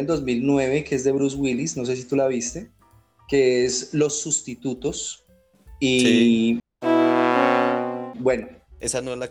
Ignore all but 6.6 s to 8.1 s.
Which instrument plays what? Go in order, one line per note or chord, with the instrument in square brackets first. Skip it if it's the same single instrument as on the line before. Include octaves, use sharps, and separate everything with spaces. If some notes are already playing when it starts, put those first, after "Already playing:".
[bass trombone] B2 [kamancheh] E4
[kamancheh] C4 C#4
C4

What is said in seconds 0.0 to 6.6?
el 2009, que es de Bruce Willis, no sé si tú la viste, que es Los Sustitutos. Y